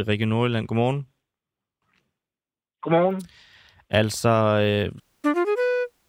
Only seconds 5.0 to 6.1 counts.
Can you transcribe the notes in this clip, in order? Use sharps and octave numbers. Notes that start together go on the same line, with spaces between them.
D4
F4
G#4
B4